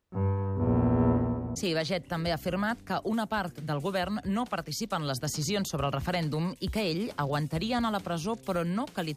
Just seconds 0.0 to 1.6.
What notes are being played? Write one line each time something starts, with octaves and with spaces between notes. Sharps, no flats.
G2
A#1 E2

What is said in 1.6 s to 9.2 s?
Sí, Baget també ha afirmat que una part del govern no participa en les decisions sobre el referèndum i que ell aguantaria anar a la presó però no que li